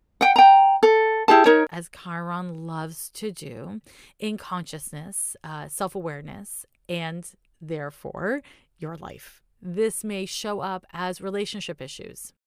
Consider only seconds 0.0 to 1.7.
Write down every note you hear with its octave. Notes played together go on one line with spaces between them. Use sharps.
F#5 G5
G5 A#5
A4
E4 G4 G#4 A5
D#4 A#4 C#5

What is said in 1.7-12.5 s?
as Chiron loves to do, in consciousness, uh, self awareness, and therefore your life. This may show up as relationship issues.